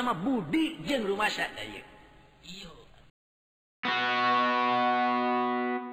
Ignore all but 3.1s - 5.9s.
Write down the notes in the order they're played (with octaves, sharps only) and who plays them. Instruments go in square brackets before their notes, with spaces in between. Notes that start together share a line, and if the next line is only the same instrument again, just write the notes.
[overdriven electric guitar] B3 F#4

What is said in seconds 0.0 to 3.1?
mah Budi jeng rumah Iyo.